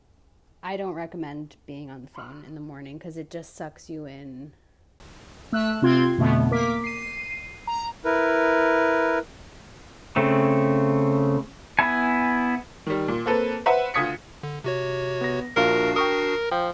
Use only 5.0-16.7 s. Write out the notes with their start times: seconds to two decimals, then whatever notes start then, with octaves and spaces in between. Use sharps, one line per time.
5.52 A3 E6 F#6
5.82 C3 C4 F4 C6 G#6
6.17 F2 B2 D3 A3 B3
6.51 A#3 A#4 D6 B6
6.84 C7 D#7
7.67 A#5
8.05 E4 A#4 B4
10.16 C#3 A3 C4
11.79 B3 E4 G#5
12.86 D#3 G3
13.08 A#2
13.26 A#3 C4 A4 B4
13.66 B4 C5 E5 F#5
13.94 D2 F4 D#6 G#6 B6 C#7
14.43 D3
14.64 C3 F#4 C#5
15.21 B3 A#6
15.56 A#1 D4 F4 F#4 A#4 F5 C7
15.96 A#4 G5 C#6 D#6
16.51 F3 G5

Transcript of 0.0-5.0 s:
I don't recommend being on the phone in the morning because it just sucks you in.